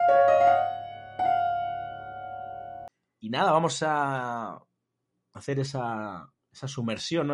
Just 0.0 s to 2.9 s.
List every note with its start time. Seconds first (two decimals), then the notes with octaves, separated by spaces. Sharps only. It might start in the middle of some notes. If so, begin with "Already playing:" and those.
Already playing: F5
0.08 C#5
0.28 D#5
0.41 F5
0.47 F#5
1.19 F#5
1.25 F5